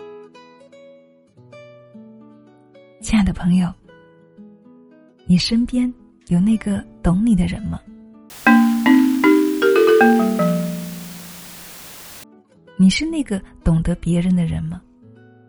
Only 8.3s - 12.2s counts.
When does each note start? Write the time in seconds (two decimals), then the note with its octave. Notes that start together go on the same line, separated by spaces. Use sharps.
8.47 A#3 D4
8.86 C4 D#4
9.24 D#4 G4
9.62 G4 A#4
9.76 F4 A4
9.87 F4 A4
10.01 A#3
10.19 G3
10.39 F3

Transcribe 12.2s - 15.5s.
你是那个懂得别人的人吗？